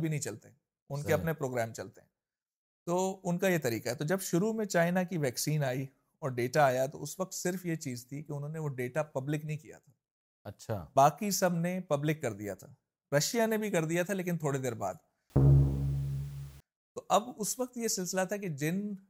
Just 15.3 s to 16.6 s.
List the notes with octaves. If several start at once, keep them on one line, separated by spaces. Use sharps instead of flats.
C#2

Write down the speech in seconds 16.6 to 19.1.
تو اب اس وقت یہ سلسلہ تھا کہ جن